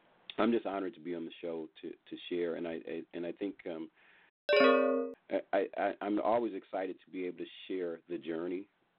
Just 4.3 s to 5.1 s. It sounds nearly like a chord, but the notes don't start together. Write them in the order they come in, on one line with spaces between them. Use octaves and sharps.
D5 G#4 C#5 C4 A#4